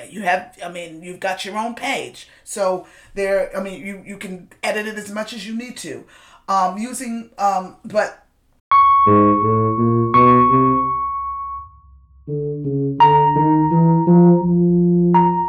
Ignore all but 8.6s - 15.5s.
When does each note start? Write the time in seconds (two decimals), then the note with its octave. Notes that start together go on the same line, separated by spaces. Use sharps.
8.71 C#6
9.07 G#2
9.43 A2
9.78 A#2
10.14 B2 C#6
10.50 C3
12.28 D3
12.64 C#3
12.99 D3 A#5
13.36 D#3
13.71 E3
14.07 F3
14.42 F3
15.14 A#5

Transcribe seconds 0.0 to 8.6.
You have, I mean, you've got your own page. So there, I mean, you, you can edit it as much as you need to. Um, using, um, but